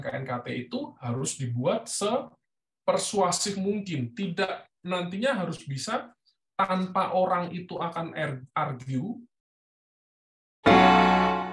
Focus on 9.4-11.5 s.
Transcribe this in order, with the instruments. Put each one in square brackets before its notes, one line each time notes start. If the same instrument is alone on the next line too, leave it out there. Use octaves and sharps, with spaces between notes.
[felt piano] B1 F#3 [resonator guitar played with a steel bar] C#4 F4 [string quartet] F#4 A4